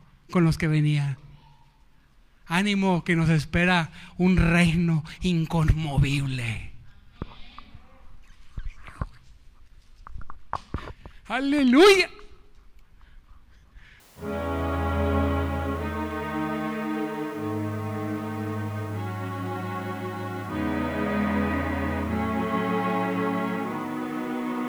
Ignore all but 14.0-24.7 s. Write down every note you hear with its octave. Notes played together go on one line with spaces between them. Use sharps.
E2 C#3 G#3 C#4
D#3 A3 D#4
G#2 D#3 A3 D#4
G#2 F#3 C#4 F#4
E2 C#3 G#3 B3 D#4
A2 F#3 A3 C#4
D#3 F#3 B3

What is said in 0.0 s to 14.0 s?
con los que venían. Ánimo que nos espera un reino inconmovible. Aleluya.